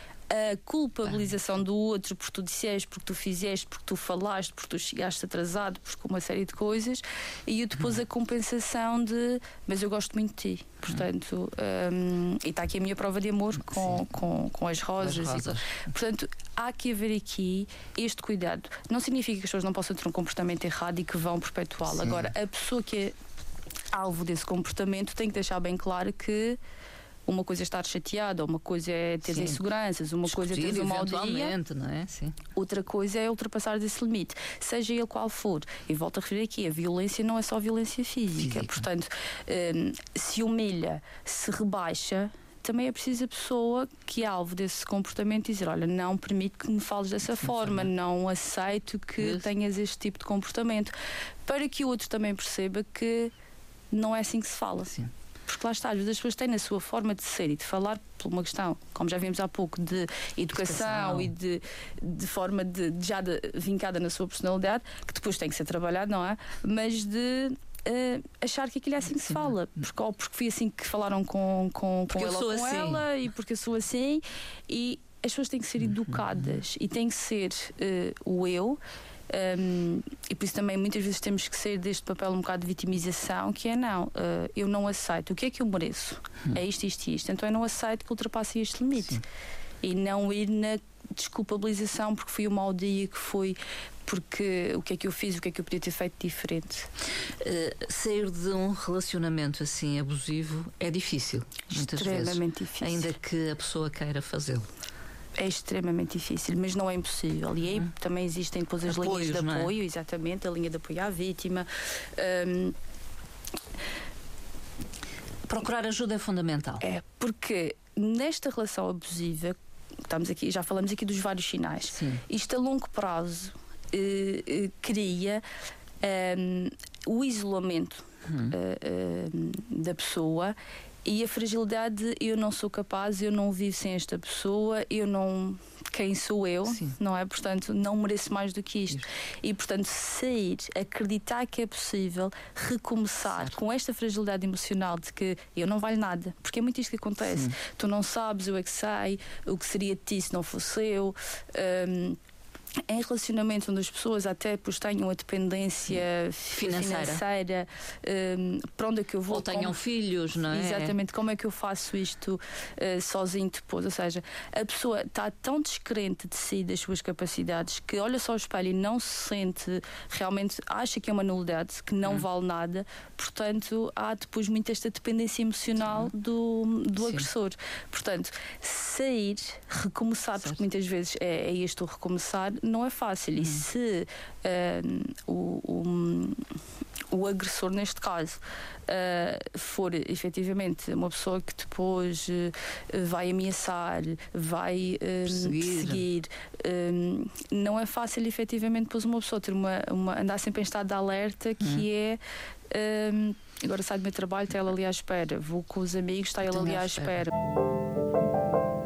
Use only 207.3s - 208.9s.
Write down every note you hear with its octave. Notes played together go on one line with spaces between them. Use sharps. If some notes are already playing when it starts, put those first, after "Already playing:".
Already playing: E1 E5 A5
D3
G4 C5
E1
G2 A4 D5
C5 E5
G1
D5 G5
E3
C5 E5